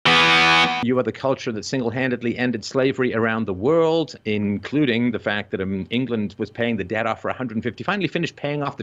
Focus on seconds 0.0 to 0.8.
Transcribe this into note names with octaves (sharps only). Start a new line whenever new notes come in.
E3 B3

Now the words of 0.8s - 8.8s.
You are the culture that single handedly ended slavery around the world, including the fact that um, England was paying the debt off for 150, finally finished paying off the